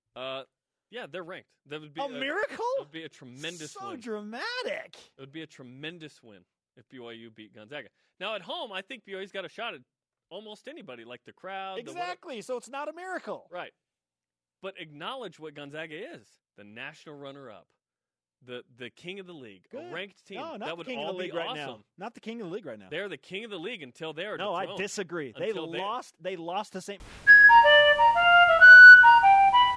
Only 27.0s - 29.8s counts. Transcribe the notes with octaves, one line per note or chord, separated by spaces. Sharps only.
G#6
A#5
D5
A#5
F5
E5
F#6
A#5
G5
B5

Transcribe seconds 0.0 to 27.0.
uh, yeah, they're ranked. That would be A miracle? It would be a tremendous so win. dramatic. It would be a tremendous win if BYU beat Gonzaga. Now at home, I think BYU's got a shot at almost anybody, like the crowd. the. Exactly. So it's not a miracle. Right. But acknowledge what Gonzaga is the national runner up, the, the king of the league, Good. a ranked team. No, not that the king all of the league be right awesome. now. Not the king of the league right now. They're the king of the league until they are no, I disagree. They lost. They lost to St.